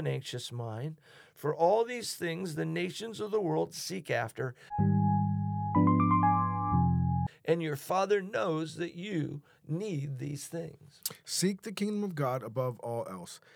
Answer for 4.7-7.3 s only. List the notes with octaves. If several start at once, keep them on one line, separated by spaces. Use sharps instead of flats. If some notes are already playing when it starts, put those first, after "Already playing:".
Already playing: G#5
G#2 D#3 G3
G#2 F3 B3 D4 B5
C6
D6
C6
G#5
F2 C3 F3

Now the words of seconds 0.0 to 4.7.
an anxious mind. For all these things the nations of the world seek after,